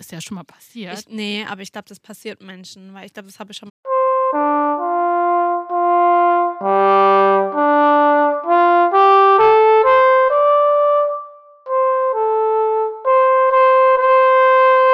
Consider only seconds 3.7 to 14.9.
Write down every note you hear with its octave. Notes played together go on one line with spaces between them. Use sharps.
C5
D4
F4
F4
G3
D4
F4
G4
A4
C5
D5
C5
A4
C5
C5
C5